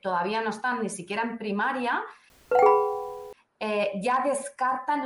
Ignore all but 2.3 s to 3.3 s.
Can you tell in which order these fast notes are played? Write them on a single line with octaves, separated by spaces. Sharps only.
B4 F#5 G5 G#4 B5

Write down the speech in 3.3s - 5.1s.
eh, ya descartan